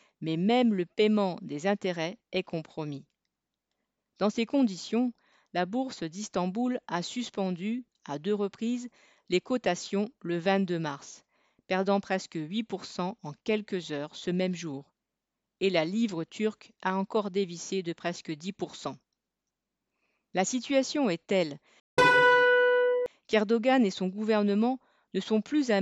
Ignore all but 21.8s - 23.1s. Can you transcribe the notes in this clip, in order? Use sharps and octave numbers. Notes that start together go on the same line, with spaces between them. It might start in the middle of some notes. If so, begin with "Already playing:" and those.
B4